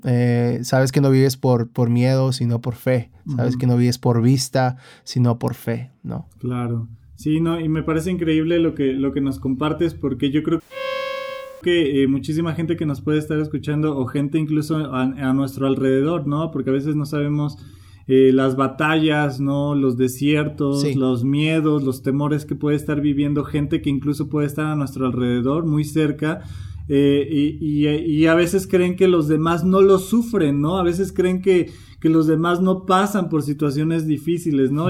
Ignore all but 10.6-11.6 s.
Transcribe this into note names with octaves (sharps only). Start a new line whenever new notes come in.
C5 C#5